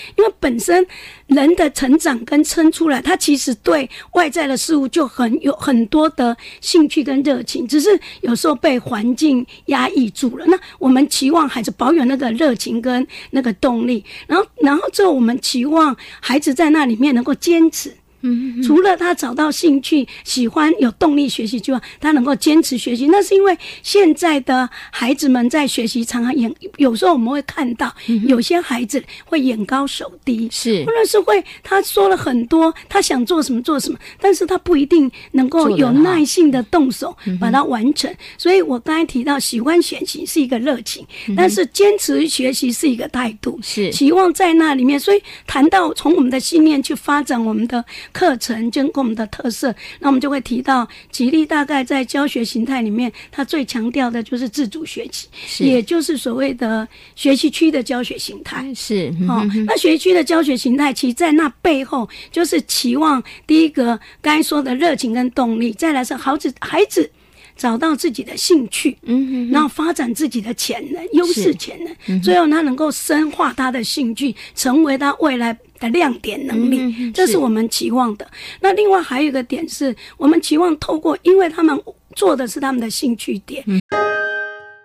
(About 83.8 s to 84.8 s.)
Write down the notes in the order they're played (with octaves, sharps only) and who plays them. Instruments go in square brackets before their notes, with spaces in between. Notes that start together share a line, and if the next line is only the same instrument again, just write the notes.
[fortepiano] G#4 D#5 [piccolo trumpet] G6